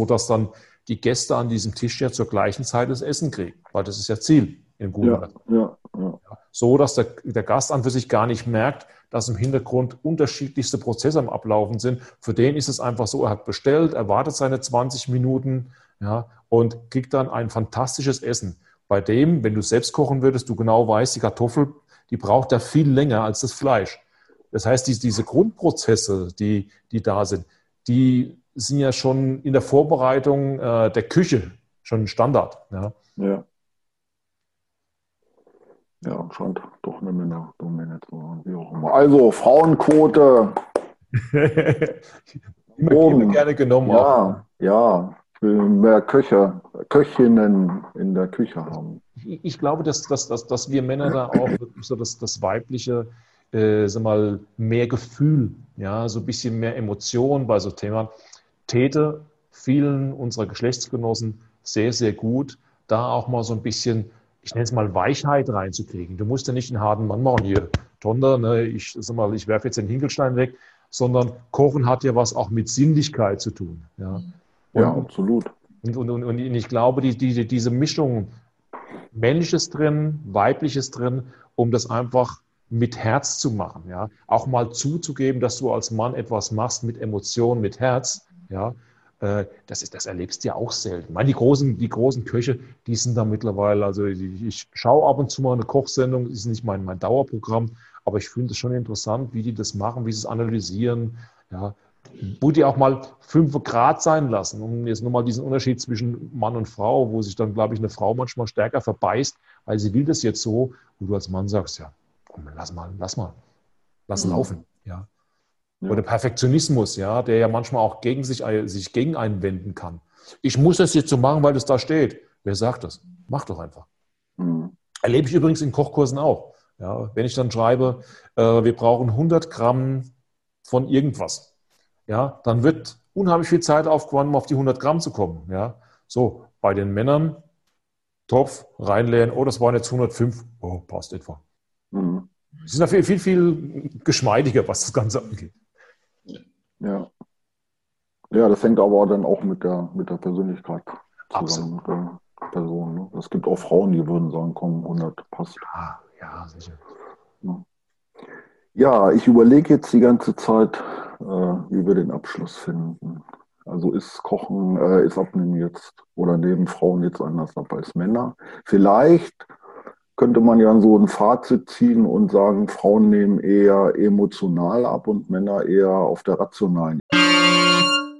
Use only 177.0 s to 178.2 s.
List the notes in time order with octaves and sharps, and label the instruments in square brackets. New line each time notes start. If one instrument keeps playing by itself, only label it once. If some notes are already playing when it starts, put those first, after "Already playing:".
[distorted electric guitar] F3 [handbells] D4 [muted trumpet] C#5 [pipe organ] F6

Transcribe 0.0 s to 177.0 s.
dass dann die Gäste an diesem Tisch ja zur gleichen Zeit das Essen kriegen, weil das ist ja Ziel im guten Ja, ja, ja. so dass der, der Gast an für sich gar nicht merkt, dass im Hintergrund unterschiedlichste Prozesse am Ablaufen sind. Für den ist es einfach so, er hat bestellt, er wartet seine 20 Minuten ja, und kriegt dann ein fantastisches Essen. Bei dem, wenn du selbst kochen würdest, du genau weißt, die Kartoffel, die braucht ja viel länger als das Fleisch. Das heißt, die, diese Grundprozesse, die, die da sind, die sind ja schon in der Vorbereitung äh, der Küche schon Standard. Ja. Ja. Ja, scheint doch eine Männerdomäne zu sein, wie auch immer. Also, Frauenquote. immer, Oben. immer gerne genommen. auch. Ja, ja. Ich will mehr Köche, Köchinnen in der Küche haben. Ich ich glaube, dass, dass, dass, dass wir Männer da auch wirklich so das, das weibliche, äh, sag mal, mehr Gefühl, ja, so ein bisschen mehr Emotion bei so Themen. Täte vielen unserer Geschlechtsgenossen sehr, sehr gut, da auch mal so ein bisschen, ich nenne es mal Weichheit reinzukriegen. Du musst ja nicht einen harten Mann machen hier, Tonder, ne, ich, sag mal, ich werfe jetzt den Hinkelstein weg, sondern Kochen hat ja was auch mit Sinnlichkeit zu tun. Ja, Ja, Und- absolut. und, und, und, und ich glaube, die, die, diese Mischung, männliches drin, weibliches drin, um das einfach mit Herz zu machen, ja, auch mal zuzugeben, dass du als Mann etwas machst mit Emotion, mit Herz, ja, das ist, das erlebst du ja auch selten. Meine, die großen, die großen Köche, die sind da mittlerweile, also ich, ich schaue ab und zu mal eine Kochsendung, das ist nicht mein, mein Dauerprogramm, aber ich finde es schon interessant, wie die das machen, wie sie es analysieren, ja, wo die auch mal fünf Grad sein lassen, um jetzt nochmal diesen Unterschied zwischen Mann und Frau, wo sich dann, glaube ich, eine Frau manchmal stärker verbeißt, weil sie will das jetzt so, wo du als Mann sagst, ja, komm, lass mal, lass mal, lass mhm. laufen, ja. Ja. Oder Perfektionismus, ja, der ja manchmal auch gegen sich, sich gegen einen wenden kann. Ich muss das jetzt so machen, weil es da steht. Wer sagt das? Mach doch einfach. Mhm. Erlebe ich übrigens in Kochkursen auch. Ja, wenn ich dann schreibe, äh, wir brauchen 100 Gramm von irgendwas, ja, dann wird unheimlich viel Zeit aufgewandt, um auf die 100 Gramm zu kommen. Ja, so bei den Männern Topf reinleeren. Oh, das waren jetzt 105. Oh, passt etwa. Mhm. Sie sind viel, viel, viel geschmeidiger, was das Ganze angeht. Ja. Ja, das hängt aber dann auch mit der, mit der Persönlichkeit zusammen. Absolut. Mit der Person. Ne? Es gibt auch Frauen, die würden sagen, komm, 100 passt. Ja, ja, sicher. Ja, ich überlege jetzt die ganze Zeit, äh, wie wir den Abschluss finden. Also ist Kochen, äh, ist Abnehmen jetzt oder nehmen Frauen jetzt anders ab als Männer? Vielleicht könnte man ja so ein Fazit ziehen und sagen, Frauen nehmen eher emotional ab und Männer eher auf der rationalen